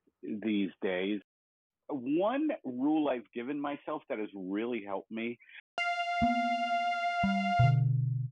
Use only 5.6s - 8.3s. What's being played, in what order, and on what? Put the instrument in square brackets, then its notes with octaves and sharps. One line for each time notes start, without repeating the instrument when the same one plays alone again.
[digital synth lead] F5
[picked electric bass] A#3 B3
G3
B2 D3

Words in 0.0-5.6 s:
these days. One rule I've given myself that has really helped me